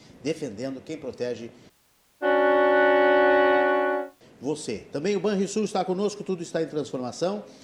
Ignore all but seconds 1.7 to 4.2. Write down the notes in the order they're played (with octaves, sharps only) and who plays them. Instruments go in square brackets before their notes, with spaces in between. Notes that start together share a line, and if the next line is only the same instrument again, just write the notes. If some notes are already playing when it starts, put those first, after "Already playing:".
[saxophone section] C#4 D4 F#4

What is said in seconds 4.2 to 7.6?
você. Também o Banrisul está conosco, tudo está em transformação.